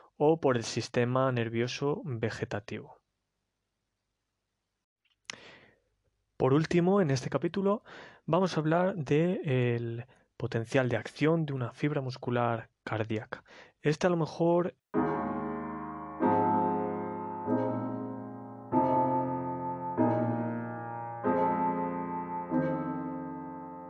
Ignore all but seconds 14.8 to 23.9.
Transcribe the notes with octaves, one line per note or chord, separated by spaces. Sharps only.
D#2 D#3 G#3
G#2 F3 G#3 C4 D#4
A#2 G#3 C4 D#4
F2 C3 F3 C4 D#4
A#2 A#3 D#4
F2 F3 G#3 C4
F2 D#3 C4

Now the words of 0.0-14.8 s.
o por el sistema nervioso vegetativo. Por último, en este capítulo vamos a hablar del potencial de acción de una fibra muscular cardíaca. Este a lo mejor